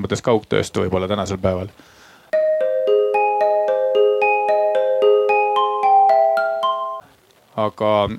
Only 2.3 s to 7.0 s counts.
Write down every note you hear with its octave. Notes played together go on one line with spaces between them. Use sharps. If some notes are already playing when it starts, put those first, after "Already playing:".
D#5
C5
G#4
G#5
D#5
C5
G#4
G#5
D#5
C5
G#4
G#5
C6
G5
E5
F6
C6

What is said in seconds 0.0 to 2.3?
mõttes kaugtööst võib-olla tänasel päeval.